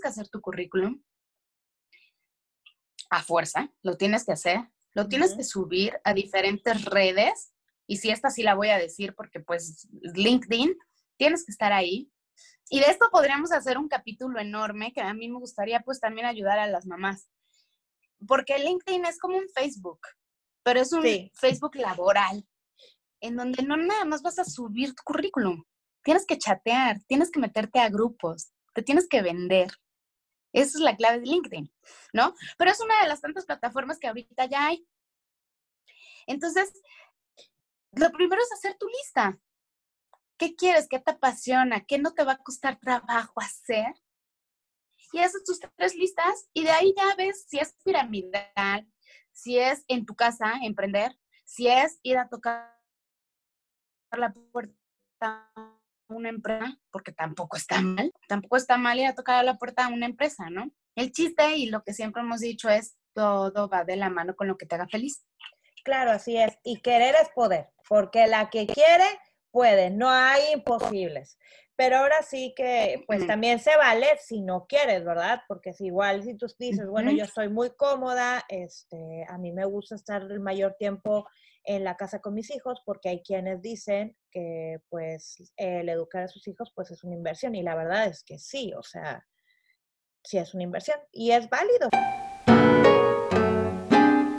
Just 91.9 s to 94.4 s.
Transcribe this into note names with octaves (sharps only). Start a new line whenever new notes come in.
G5
F#2 A#2 D3 A3 B3
G#4 A#4 C#5 D#5
F#2 A3
C4 D4 G4 G#4 D5 G#5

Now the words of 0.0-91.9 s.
que hacer tu currículum, a fuerza, lo tienes que hacer, lo tienes que subir a diferentes redes, y si esta sí la voy a decir porque pues LinkedIn, tienes que estar ahí. Y de esto podríamos hacer un capítulo enorme que a mí me gustaría pues también ayudar a las mamás, porque LinkedIn es como un Facebook, pero es un Facebook laboral, en donde no nada más vas a subir tu currículum, tienes que chatear, tienes que meterte a grupos, te tienes que vender. Esa es la clave de LinkedIn, ¿no? Pero es una de las tantas plataformas que ahorita ya hay. Entonces, lo primero es hacer tu lista. ¿Qué quieres? ¿Qué te apasiona? ¿Qué no te va a costar trabajo hacer? Y haces tus tres listas y de ahí ya ves si es piramidal, si es en tu casa emprender, si es ir a tocar la puerta una empresa, porque tampoco está mal, tampoco está mal ir a tocar a la puerta a una empresa, ¿no? El chiste y lo que siempre hemos dicho es todo va de la mano con lo que te haga feliz. Claro, así es. Y querer es poder, porque la que quiere puede, no hay imposibles. Pero ahora sí que, pues también se vale si no quieres, ¿verdad? Porque si igual si tú dices, bueno, yo estoy muy cómoda, este, a mí me gusta estar el mayor tiempo en la casa con mis hijos, porque hay quienes dicen que pues el educar a sus hijos pues es una inversión y la verdad es que sí, o sea, sí es una inversión y es válido.